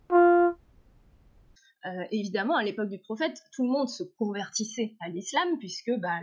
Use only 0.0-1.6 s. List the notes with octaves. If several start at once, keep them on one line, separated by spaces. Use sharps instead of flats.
F4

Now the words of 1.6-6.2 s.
euh, évidemment, à l'époque du prophète, tout le monde se convertissait à l'islam puisque bah,